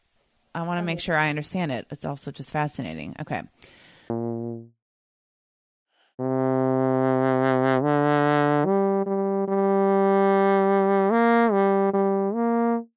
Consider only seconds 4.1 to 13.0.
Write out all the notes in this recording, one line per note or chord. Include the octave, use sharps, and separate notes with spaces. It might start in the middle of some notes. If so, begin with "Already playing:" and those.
Already playing: A#2
C3
D3
G3
G3
G3
A#3
G3
G3
A#3